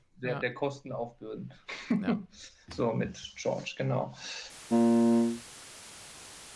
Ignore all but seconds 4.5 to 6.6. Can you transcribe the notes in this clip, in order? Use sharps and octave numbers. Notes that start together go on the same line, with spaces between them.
A#2